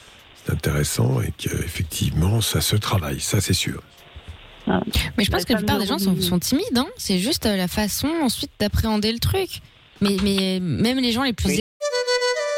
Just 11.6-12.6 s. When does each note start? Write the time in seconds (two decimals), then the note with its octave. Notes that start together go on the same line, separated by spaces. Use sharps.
11.81 D5
11.91 B4
12.06 B4
12.20 B4
12.35 D#5
12.40 D5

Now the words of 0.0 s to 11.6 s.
C'est intéressant et qu'effectivement, ça se travaille, ça c'est sûr. Mais je pense que la plupart des gens sont, sont timides, hein. c'est juste euh, la façon ensuite d'appréhender le truc. Mais, mais même les gens les plus Oui.